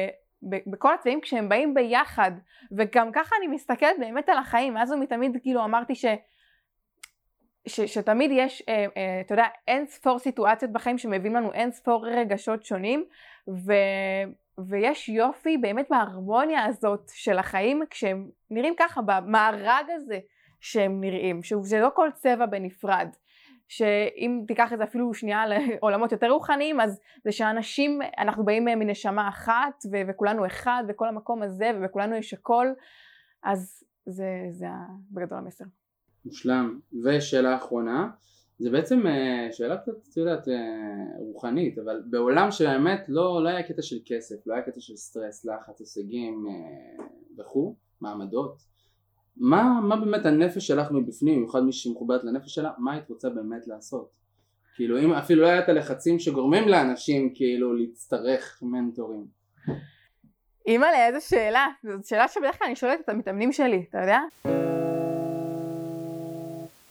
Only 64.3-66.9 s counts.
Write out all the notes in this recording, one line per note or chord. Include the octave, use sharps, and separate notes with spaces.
C#3 E3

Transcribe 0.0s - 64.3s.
בכל הצבעים כשהם באים ביחד וגם ככה אני מסתכלת באמת על החיים מאז ומתמיד כאילו אמרתי ש... ש, שתמיד יש, אה, אה, אתה יודע, אין ספור סיטואציות בחיים שמביאים לנו אין ספור רגשות שונים, ו, ויש יופי באמת בהרמוניה הזאת של החיים, כשהם נראים ככה, במארג הזה שהם נראים, שזה לא כל צבע בנפרד. שאם תיקח את זה אפילו שנייה לעולמות יותר רוחניים אז זה שאנשים אנחנו באים מנשמה אחת ו- וכולנו אחד וכל המקום הזה ובכולנו יש הכל אז זה, זה בגדול המסר. מושלם. ושאלה אחרונה, זה בעצם אה, שאלה קצת, את יודעת, אה, רוחנית, אבל בעולם של האמת לא, לא היה קטע של כסף, לא היה קטע של סטרס, לחץ, הישגים אה, וכו', מעמדות. מה, מה באמת הנפש שלך מבפנים, במיוחד מי שמחוברת לנפש שלה, מה היית רוצה באמת לעשות? כאילו אם אפילו לא היה את הלחצים שגורמים לאנשים כאילו להצטרך מנטורים. אימא'לה איזה שאלה, זאת שאלה שבדרך כלל אני שואלת את המתאמנים שלי, אתה יודע?